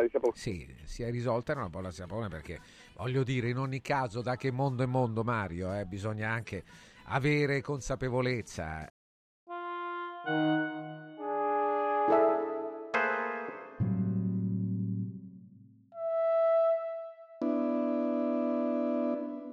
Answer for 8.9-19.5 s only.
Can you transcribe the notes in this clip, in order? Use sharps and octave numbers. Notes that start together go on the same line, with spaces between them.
F4
D#3 F#5
D4 G#4
E4 A4 E5
A3 A#3 G#4 A4 B4 C5
A2 C3 F#3 G3
E5
B3 D4 E4